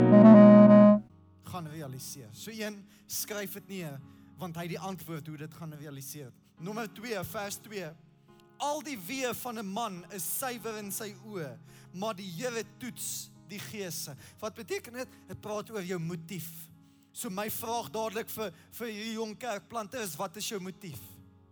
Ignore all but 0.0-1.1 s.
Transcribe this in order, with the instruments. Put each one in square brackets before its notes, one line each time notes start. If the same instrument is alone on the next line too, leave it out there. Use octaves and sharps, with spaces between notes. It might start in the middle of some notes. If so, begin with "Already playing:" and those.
Already playing: [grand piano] B2 F#3 A#3 D#4
[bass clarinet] G#3
A3
G#3
G#3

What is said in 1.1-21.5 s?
gaan realiseer. So een, skryf dit neer want hy het die antwoord hoe dit gaan realiseer. Nommer 2 vers 2. Al die weë van 'n man is suiwer in sy oë, maar die Here toets die geese. Wat beteken dit? Dit praat oor jou motief. So my vraag dadelik vir vir hierdie jong kerkplante is wat is jou motief?